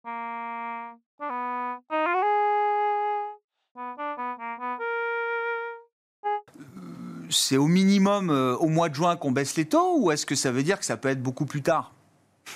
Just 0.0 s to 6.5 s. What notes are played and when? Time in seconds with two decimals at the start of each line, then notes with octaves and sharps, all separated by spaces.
0.06 A#3
1.21 D4
1.30 B3
1.92 D#4
2.06 F4
2.14 F#4
2.23 G#4
3.77 B3
3.98 D4
4.18 B3
4.39 A#3
4.60 B3
4.80 A#4
6.25 G#4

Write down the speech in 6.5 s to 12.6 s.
c'est au minimum au mois de juin qu'on baisse les taux ou est-ce que ça veut dire que ça peut être beaucoup plus tard?